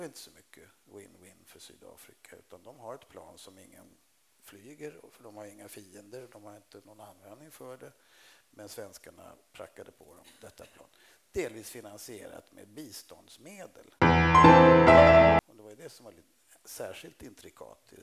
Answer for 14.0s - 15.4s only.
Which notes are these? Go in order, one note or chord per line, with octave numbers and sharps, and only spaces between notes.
E2
C6
E3 C4 A5
E2 E5
D5
E5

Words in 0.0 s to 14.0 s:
inte så mycket win-win för Sydafrika utan de har ett plan som ingen flyger för de har inga fiender, de har inte någon användning för det. Men svenskarna prackade på dem detta plan. Delvis finansierat med biståndsmedel